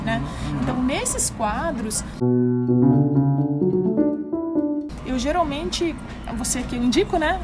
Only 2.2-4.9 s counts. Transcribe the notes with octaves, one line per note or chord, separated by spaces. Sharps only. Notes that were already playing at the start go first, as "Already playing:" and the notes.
Already playing: B2
B2
C#3
D3
C#3
D3
F#3
F#3
A3
D4
E4
D4